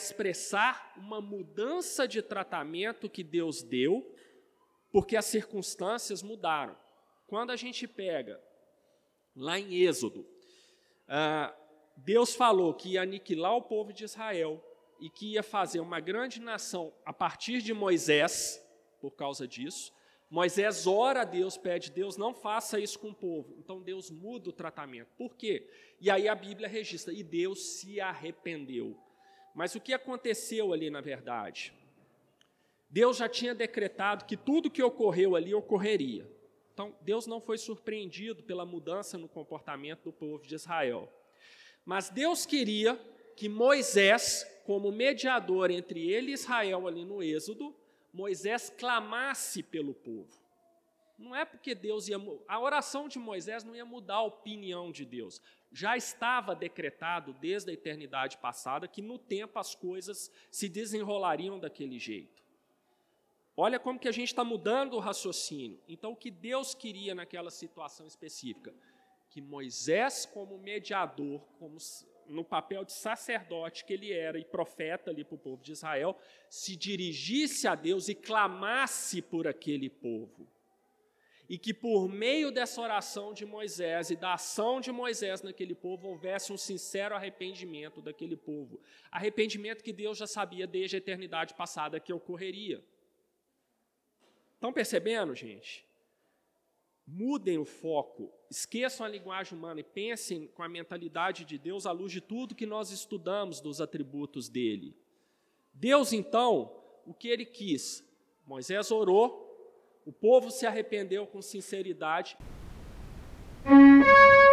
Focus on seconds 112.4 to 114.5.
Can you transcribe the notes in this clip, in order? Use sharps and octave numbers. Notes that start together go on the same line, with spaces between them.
C#4
C#5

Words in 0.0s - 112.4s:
expressar uma mudança de tratamento que Deus deu, porque as circunstâncias mudaram. Quando a gente pega lá em Êxodo, ah, Deus falou que ia aniquilar o povo de Israel e que ia fazer uma grande nação a partir de Moisés, por causa disso. Moisés ora a Deus, pede, Deus não faça isso com o povo. Então Deus muda o tratamento. Por quê? E aí a Bíblia registra, e Deus se arrependeu. Mas o que aconteceu ali na verdade? Deus já tinha decretado que tudo que ocorreu ali ocorreria. Então, Deus não foi surpreendido pela mudança no comportamento do povo de Israel. Mas Deus queria que Moisés, como mediador entre ele e Israel ali no Êxodo, Moisés clamasse pelo povo. Não é porque Deus ia. A oração de Moisés não ia mudar a opinião de Deus já estava decretado desde a eternidade passada que no tempo as coisas se desenrolariam daquele jeito. Olha como que a gente está mudando o raciocínio. Então, o que Deus queria naquela situação específica? Que Moisés, como mediador, como no papel de sacerdote que ele era e profeta ali para o povo de Israel, se dirigisse a Deus e clamasse por aquele povo e que por meio dessa oração de Moisés e da ação de Moisés naquele povo houvesse um sincero arrependimento daquele povo. Arrependimento que Deus já sabia desde a eternidade passada que ocorreria. Estão percebendo, gente? Mudem o foco, esqueçam a linguagem humana e pensem com a mentalidade de Deus à luz de tudo que nós estudamos dos atributos dele. Deus, então, o que ele quis? Moisés orou, o povo se arrependeu com sinceridade,